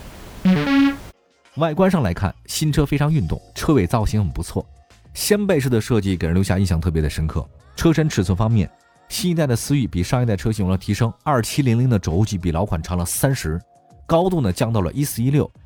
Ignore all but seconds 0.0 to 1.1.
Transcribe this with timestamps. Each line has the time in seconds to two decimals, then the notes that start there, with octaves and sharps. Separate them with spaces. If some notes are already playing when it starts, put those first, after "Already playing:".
0.45 F#3
0.56 D3
0.66 C#4